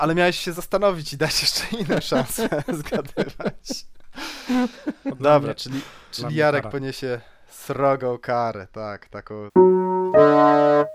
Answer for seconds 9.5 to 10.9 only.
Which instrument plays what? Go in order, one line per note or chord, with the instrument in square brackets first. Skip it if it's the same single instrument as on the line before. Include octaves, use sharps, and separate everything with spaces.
[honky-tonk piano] F#3
[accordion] D3 [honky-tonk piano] D#5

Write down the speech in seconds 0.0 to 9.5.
ale miałeś się zastanowić i dać jeszcze inne szanse zgadywać. To dla Dobra, mnie- czyli, czyli mnie Jarek kara. poniesie srogą karę, tak, taką